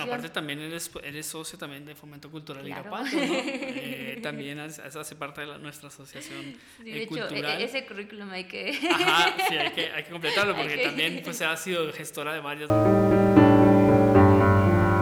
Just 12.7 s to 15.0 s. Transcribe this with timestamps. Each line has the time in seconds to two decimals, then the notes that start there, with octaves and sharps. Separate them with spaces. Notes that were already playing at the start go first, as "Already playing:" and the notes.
Already playing: A2 D#4
12.85 G3
13.11 G3
13.36 A2 D4
13.62 G3
13.89 A2
14.15 G2 G4
14.40 G2
14.66 F3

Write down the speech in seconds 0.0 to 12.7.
Bueno, aparte también eres, eres socio también de Fomento Cultural Irapuato, ¿no? eh, también hace parte de nuestra asociación sí, de eh, hecho, e, ese currículum hay que... Ajá, sí, hay que, hay que completarlo porque también pues ha sido gestora de varias